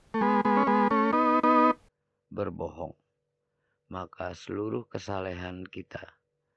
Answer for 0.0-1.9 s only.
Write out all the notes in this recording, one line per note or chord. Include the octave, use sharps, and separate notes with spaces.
A3
G#3 B3
G#3 B3
C#4
G#3 B3
A3 C#4
B3 D#4
B3 D#4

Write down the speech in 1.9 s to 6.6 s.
berbohong, maka seluruh kesalehan kita